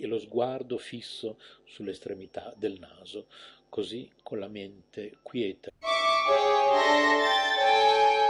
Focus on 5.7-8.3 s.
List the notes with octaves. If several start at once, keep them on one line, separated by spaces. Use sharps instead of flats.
E5 C#6 D6
G4 G#4 C#5
D4 A4 E5 A5 C6 A#6
G5 G6 A6
A4 C#5 G5 G#5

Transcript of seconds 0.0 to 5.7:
e lo sguardo fisso sull'estremità del naso. Così, con la mente quieta